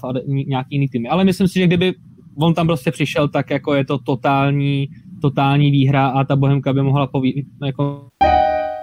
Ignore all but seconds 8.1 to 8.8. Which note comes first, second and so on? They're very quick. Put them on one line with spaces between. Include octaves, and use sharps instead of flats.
G5 D#5 F#5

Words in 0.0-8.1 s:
a nějaký jiný týmy. Ale myslím si, že kdyby on tam prostě přišel tak, jako je to totální, totální výhra a ta Bohemka by mohla poví, jako